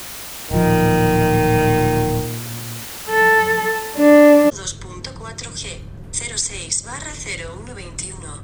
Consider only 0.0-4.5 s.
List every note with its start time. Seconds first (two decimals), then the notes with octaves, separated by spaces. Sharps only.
0.51 D1 A#2 D#3 F3
3.10 A4
3.97 D4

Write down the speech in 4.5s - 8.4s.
2.4G. 06 barra 0121.